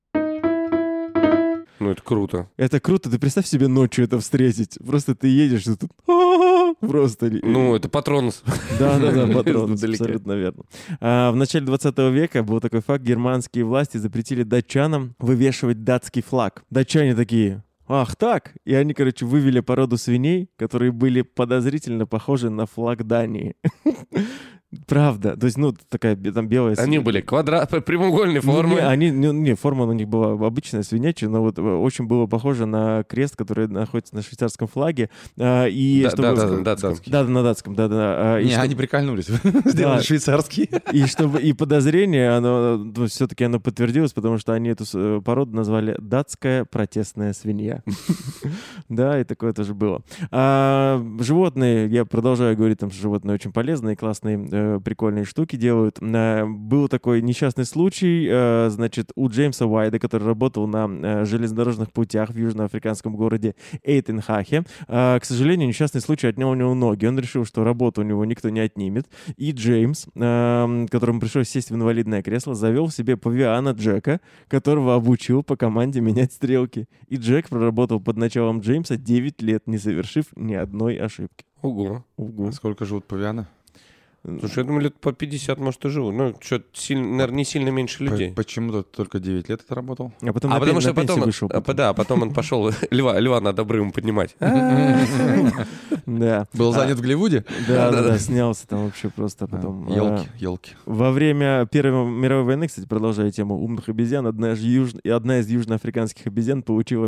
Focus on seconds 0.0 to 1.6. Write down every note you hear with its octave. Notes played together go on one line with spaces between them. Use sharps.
D#4
E4
E4
E4
D#4
E4